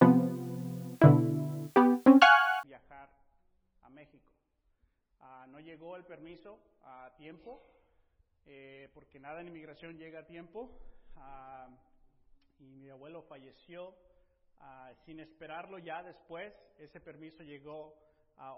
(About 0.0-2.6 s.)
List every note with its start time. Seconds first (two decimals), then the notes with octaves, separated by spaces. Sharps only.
0.01 C3 F3 B3
1.02 B2 D3 E4
1.76 B3 G4
2.06 C4 C#4
2.22 F5 F#5 G#5 C#6 F6 F#6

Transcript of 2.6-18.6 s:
viajar a México. Ah, no llegó el permiso a tiempo, eh, porque nada en inmigración llega a tiempo, ah, y mi abuelo falleció ah, sin esperarlo ya después, ese permiso llegó a